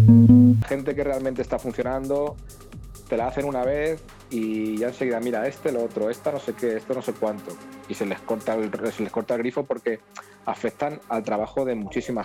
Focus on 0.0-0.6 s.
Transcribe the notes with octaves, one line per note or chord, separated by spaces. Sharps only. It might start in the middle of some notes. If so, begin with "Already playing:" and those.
Already playing: A2
A#3
B3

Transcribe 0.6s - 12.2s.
gente que realmente está funcionando te la hacen una vez y ya enseguida, mira, este, lo otro, esta no sé qué, esto no sé cuánto. Y se les corta el, se les corta el grifo porque afectan al trabajo de muchísima